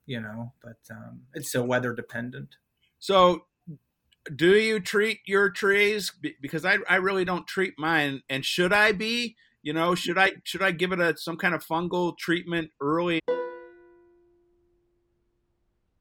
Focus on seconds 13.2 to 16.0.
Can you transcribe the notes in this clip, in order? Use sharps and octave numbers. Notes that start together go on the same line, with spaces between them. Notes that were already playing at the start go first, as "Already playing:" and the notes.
F4 B4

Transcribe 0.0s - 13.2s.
You know, but um, it's so weather dependent. So, do you treat your trees? Because I I really don't treat mine, and should I be? You know, should I should I give it a some kind of fungal treatment early